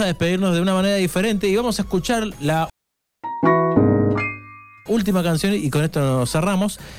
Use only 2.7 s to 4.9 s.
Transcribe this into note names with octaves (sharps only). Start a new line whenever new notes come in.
A#5
E3 F#4 B5 C#6 A#6
G1 C2 G#2 A#3
D6 C7 D#7